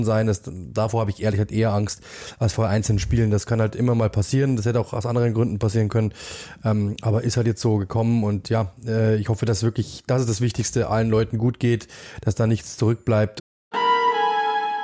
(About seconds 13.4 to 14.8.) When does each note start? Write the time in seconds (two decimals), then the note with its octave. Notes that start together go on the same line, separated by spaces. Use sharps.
13.73 A#4 B5
14.11 A4 G#5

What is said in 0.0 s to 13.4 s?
sein, dass davor habe ich ehrlich gesagt eher Angst als vor einzelnen Spielen. Das kann halt immer mal passieren, das hätte auch aus anderen Gründen passieren können, ähm, aber ist halt jetzt so gekommen und ja, äh, ich hoffe, dass wirklich, das ist das Wichtigste, allen Leuten gut geht, dass da nichts zurückbleibt